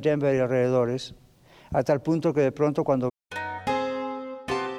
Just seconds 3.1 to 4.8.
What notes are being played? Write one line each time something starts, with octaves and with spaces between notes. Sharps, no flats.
F#2 B3 D#4
C4 G#4 C5
B3 C4 F4 G4 A5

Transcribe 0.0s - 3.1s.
Denver y alrededores, a tal punto que de pronto cuando